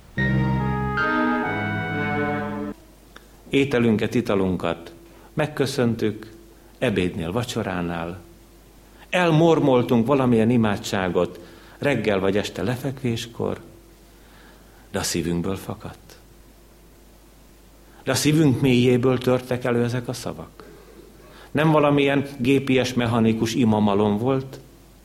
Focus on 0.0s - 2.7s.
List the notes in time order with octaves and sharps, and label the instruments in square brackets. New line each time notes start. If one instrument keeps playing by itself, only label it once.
[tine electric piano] C2 A#6 [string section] D#3 A#4
[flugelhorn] G#4
[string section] B3 D#4 A4 [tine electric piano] F6 G6
[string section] G#2 C#3 E3 [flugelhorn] F#5
[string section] G#1 D3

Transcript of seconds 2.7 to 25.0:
ételünket, italunkat megköszöntük, ebédnél, vacsoránál, elmormoltunk valamilyen imádságot reggel vagy este lefekvéskor, de a szívünkből fakadt. De a szívünk mélyéből törtek elő ezek a szavak. Nem valamilyen gépies, mechanikus imamalom volt,